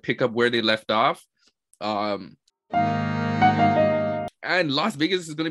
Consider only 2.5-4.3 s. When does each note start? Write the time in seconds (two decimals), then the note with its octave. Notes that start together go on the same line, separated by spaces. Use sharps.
2.73 G#2 D#3 A#3 D#4 F5
3.42 F#5
3.59 F5
3.76 D#5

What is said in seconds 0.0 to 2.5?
pick up where they left off. Um,